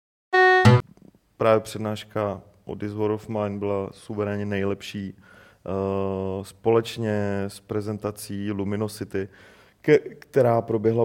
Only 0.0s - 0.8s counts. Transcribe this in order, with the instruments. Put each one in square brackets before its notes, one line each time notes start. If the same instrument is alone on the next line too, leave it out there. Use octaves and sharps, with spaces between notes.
[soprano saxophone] F#4
[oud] B2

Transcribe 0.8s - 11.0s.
právě přednáška od This War of Mine byla suverénně nejlepší společně s prezentací Luminosity, která proběhla